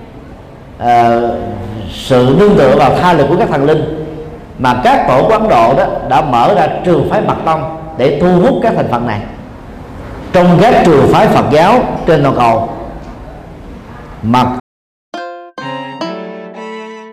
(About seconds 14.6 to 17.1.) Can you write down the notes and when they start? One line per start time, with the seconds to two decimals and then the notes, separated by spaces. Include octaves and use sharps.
15.14 F4 C5
15.58 C#3 C4 C5 A#5
16.01 F#3 G3 A3 E4
16.54 A3 B5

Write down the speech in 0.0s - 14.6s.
à, sự nương tựa vào tha lực của các thần linh mà các tổ của Ấn Độ đó đã mở ra trường phái mật tông để thu hút các thành phần này. Trong các trường phái Phật giáo trên toàn cầu mật